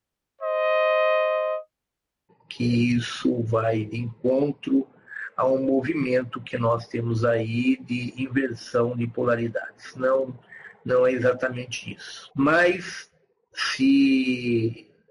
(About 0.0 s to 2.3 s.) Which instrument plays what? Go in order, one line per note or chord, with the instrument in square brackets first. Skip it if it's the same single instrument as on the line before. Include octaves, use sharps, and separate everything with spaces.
[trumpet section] C5 D#5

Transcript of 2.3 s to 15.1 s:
que isso vai de encontro a um movimento que nós temos aí de inversão de polaridades. Não não é exatamente isso. Mas se